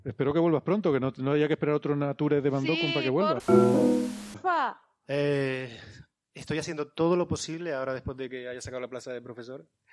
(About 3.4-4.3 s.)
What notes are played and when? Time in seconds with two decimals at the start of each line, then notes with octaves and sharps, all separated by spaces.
3.48 B2 G#3
3.74 B3 D#4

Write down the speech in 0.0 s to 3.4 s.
y espero que vuelvas pronto, que no, no haya que esperar otro Nature de Van Dokkum Sí, para que vuelvas.